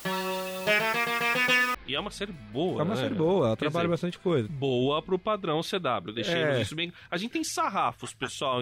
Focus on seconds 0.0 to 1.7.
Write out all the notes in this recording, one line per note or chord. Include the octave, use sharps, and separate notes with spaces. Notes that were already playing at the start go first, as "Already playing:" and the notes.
F#3
G#3
A3
A#3
A#3
A#3
B3
B3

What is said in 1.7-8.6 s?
E é uma série boa, É uma né? série boa, ela Quer trabalha dizer, bastante coisa. Boa pro padrão CW, deixemos É. isso bem. A gente tem sarrafos, pessoal.